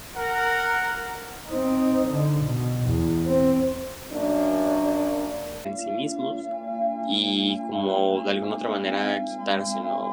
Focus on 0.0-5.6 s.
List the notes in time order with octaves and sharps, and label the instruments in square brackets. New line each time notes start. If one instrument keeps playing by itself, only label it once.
[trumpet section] A#4 F#5
[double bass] C4 D#4
D3
B2
E2
C4
[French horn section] F#2 A#3 D4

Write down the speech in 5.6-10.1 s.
en sí mismos y como de alguna otra manera quitarse, ¿no?